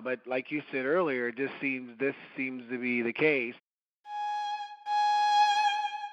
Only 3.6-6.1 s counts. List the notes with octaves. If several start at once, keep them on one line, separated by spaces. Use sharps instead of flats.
G#5
G#5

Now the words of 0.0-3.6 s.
But like you said earlier, it just seems this seems to be the case.